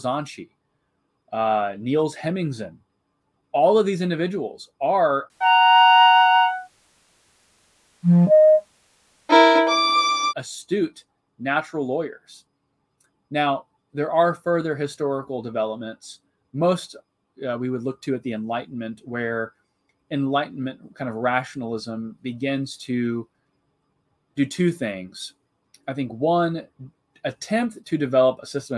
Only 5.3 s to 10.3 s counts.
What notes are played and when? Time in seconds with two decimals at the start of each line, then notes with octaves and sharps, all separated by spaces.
5.41 F#5 A#5
8.04 F3
8.28 D#5
9.30 E4 A#4
9.68 D6